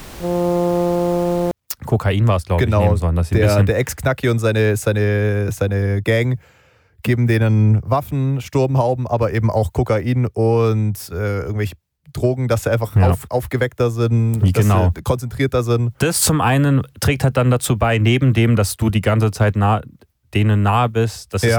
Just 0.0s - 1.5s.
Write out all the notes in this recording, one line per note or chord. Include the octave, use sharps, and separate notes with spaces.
F3